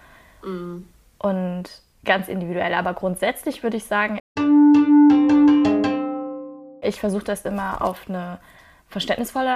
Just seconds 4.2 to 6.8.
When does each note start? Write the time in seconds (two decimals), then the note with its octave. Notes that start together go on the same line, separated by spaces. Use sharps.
4.37 D4
4.74 D4
5.10 C4
5.29 D4
5.48 C4
5.65 G#3
5.84 C4